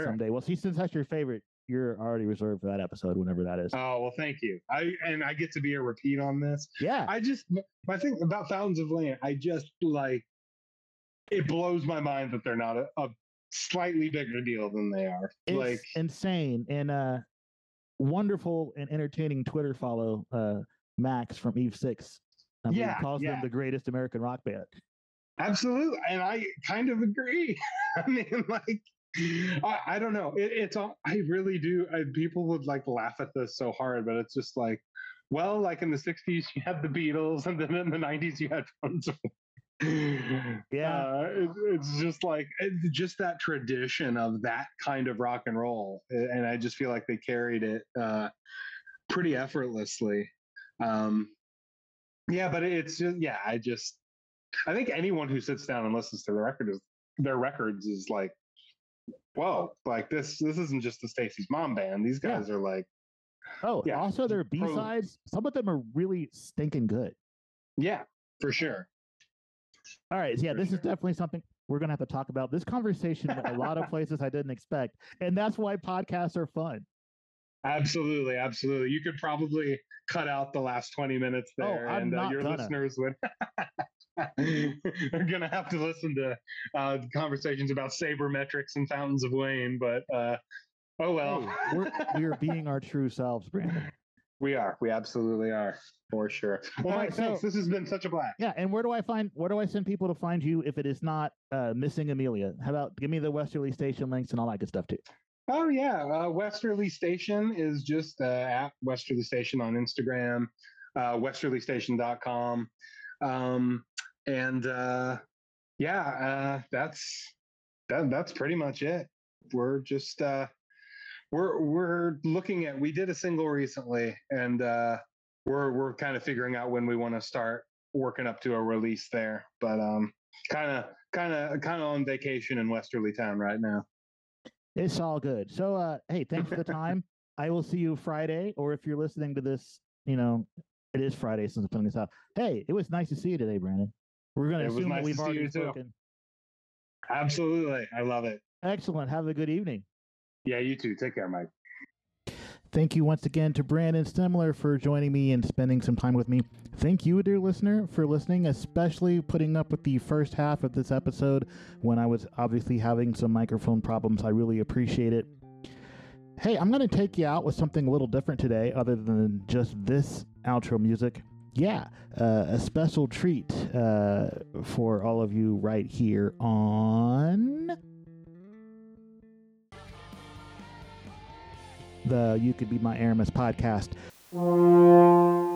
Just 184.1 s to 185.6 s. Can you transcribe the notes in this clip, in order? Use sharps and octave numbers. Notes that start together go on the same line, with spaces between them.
F3